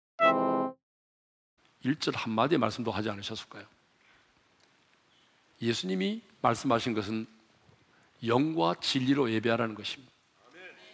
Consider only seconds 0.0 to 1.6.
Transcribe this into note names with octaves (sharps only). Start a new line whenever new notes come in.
F2 C3 E3 G#3 C4 E5